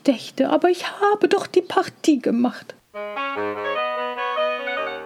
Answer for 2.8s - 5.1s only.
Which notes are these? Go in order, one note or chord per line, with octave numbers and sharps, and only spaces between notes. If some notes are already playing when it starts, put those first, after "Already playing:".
G#3
C#4
G#2
G#2
C#5
B3 D#5
B3
B3 C#5
B3 D#5
C#4
F#5
D#2 D#5
F#5